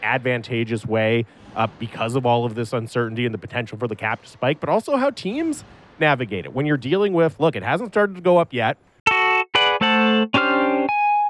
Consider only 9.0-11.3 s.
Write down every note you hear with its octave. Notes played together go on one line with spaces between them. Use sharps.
F#4 A4
G#4 B4 D5 F#5
A3 A4 C5 F#5 A5
C#4 D4 G4 C5 F6
G#5